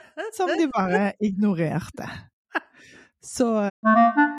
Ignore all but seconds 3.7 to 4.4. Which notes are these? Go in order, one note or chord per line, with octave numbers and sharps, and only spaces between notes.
A3
A#3
D4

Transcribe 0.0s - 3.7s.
som de bare ignorerte. Så